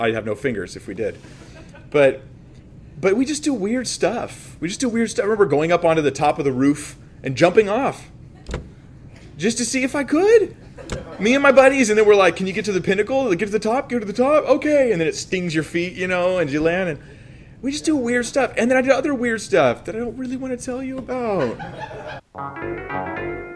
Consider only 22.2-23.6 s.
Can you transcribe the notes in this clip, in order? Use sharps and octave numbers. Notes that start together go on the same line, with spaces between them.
F#2 C#3
E4
G1 F4
F#4
F#2 C#3 G4
E4
G1 F4